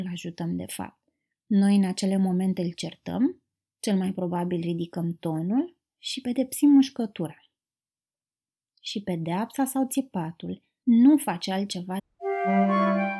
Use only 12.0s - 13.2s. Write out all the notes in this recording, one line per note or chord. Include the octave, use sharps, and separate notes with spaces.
G4 F5
G3
E4 F4 C#6
G5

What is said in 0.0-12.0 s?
îl ajutăm de fapt. Noi în acele momente îl certăm, cel mai probabil ridicăm tonul și pedepsim mușcătura. Și pedeapsa sau țipatul nu face altceva